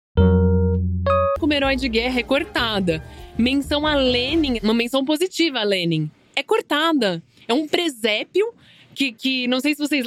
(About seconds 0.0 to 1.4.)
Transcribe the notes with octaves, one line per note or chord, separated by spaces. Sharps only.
F2 F#3 A#4
C#5 D#6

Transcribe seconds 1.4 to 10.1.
como herói de guerra é cortada. Menção a Lenin, uma menção positiva a Lenin, é cortada. É um presépio que, que não sei se vocês